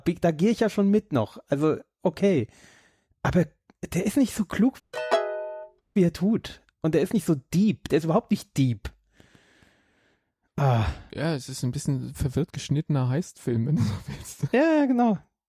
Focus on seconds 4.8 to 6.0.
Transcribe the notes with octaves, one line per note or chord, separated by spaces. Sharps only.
B4 D#5 A5
F#4 G#4 E5